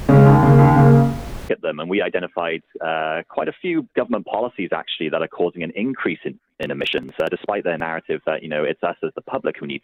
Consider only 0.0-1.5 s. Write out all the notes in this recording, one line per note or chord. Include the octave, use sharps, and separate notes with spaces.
C#3 G#3 C#4
D#2
C#3 A#3
D#2
C#3 A#3